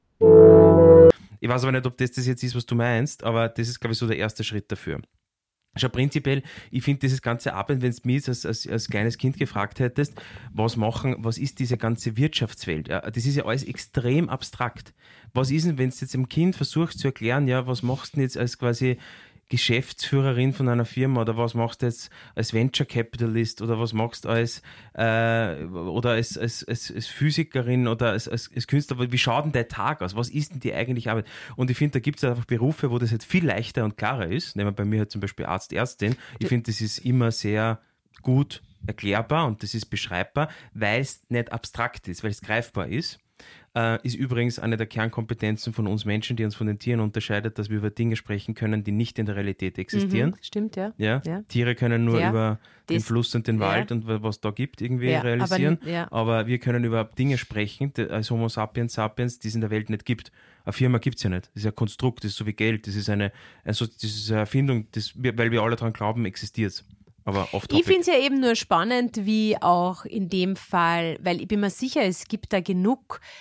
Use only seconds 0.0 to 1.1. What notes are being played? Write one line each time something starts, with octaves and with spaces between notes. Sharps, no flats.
F#2 E3 A4
B4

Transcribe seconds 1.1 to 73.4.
Ich weiß aber nicht, ob das das jetzt ist, was du meinst, aber das ist, glaube ich, so der erste Schritt dafür. Schau, prinzipiell, ich finde dieses ganze Arbeit, wenn du mich als, als, als kleines Kind gefragt hättest, was machen, was ist diese ganze Wirtschaftswelt? Ja, das ist ja alles extrem abstrakt. Was ist denn, wenn du jetzt dem Kind versuchst zu erklären, ja, was machst du denn jetzt als quasi Geschäftsführerin von einer Firma oder was machst du jetzt als Venture Capitalist oder was machst du als äh, oder als, als, als, als Physikerin oder als, als, als Künstler, wie schaut denn der Tag aus? Was ist denn die eigentliche Arbeit? Und ich finde, da gibt es einfach Berufe, wo das jetzt viel leichter und klarer ist. Nehmen wir bei mir halt zum Beispiel Arzt, Ärztin. Ich finde, das ist immer sehr gut erklärbar und das ist beschreibbar, weil es nicht abstrakt ist, weil es greifbar ist. Äh, ist übrigens eine der Kernkompetenzen von uns Menschen, die uns von den Tieren unterscheidet, dass wir über Dinge sprechen können, die nicht in der Realität existieren. Mhm, stimmt, ja. Ja? Ja. Tiere können nur Ja. über den Das- Fluss und den ja. Wald und wa- was da gibt irgendwie aber realisieren. ja. Aber wir können über Dinge sprechen, die, als Homo sapiens sapiens, die es in der Welt nicht gibt. Eine Firma gibt's ja nicht. Das ist ja ein Konstrukt, das ist so wie Geld, das ist eine, also das ist eine Erfindung, das, weil wir alle daran glauben, existiert Aber oft Ich finde es ja eben nur spannend, wie auch in dem Fall, weil ich bin mir sicher, es gibt da genug